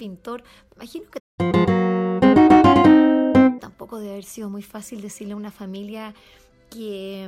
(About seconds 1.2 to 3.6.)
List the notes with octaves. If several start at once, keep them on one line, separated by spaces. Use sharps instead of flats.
F3
F3 G#3
F#3 A#3
G#3 C4
D#4 F#4
D#4 F#4
C#4 F4
F4
C4 D#4
C4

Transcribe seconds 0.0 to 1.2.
pintor. Imagino que